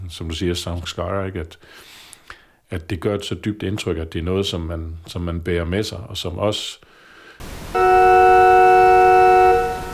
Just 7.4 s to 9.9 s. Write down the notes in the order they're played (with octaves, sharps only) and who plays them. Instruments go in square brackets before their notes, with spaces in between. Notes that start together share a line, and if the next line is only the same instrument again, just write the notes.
[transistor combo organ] F#4 A#4 F#5 E6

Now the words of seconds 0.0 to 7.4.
som du siger, samskar, ikke? At, at det gør et så dybt indtryk, at det er noget, som man, som man bærer med sig, og som også,